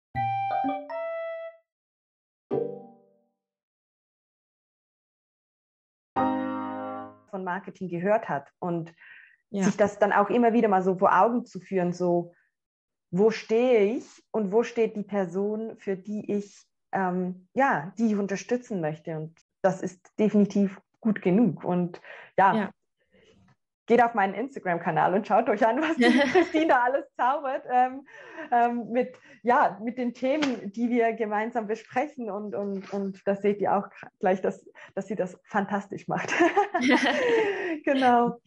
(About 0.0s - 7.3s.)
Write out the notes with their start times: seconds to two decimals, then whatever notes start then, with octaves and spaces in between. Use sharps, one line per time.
0.15 A#2 G5 B6
0.51 D#5 F5 F#5
0.64 C#4 D5
0.90 E5 A#5
2.51 D3 G3 A#3 B3 D4 G4
6.16 G#2 C4 C5 A#5 D#6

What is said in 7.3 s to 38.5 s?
von Marketing gehört hat. Und ja. sich das dann auch immer wieder mal so vor Augen zu führen, so, wo stehe ich und wo steht die Person, für die ich ähm, ja, die ich unterstützen möchte. Und das ist definitiv gut genug. Und ja, ja. Geht auf meinen Instagram-Kanal und schaut euch an, was die Christina alles zaubert ähm, ähm, mit, ja, mit den Themen, die wir gemeinsam besprechen. Und, und, und das seht ihr auch gleich, dass, dass sie das fantastisch macht. genau.